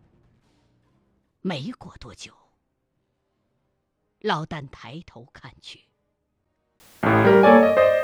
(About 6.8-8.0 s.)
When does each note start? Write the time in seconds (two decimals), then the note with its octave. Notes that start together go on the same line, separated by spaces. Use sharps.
7.03 A1 A2
7.25 G3 A#4
7.43 A#3 A4 C#5 D5 G#5
7.63 D#5
7.77 C5 D5 D#5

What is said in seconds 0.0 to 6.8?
没过多久，老旦抬头看去，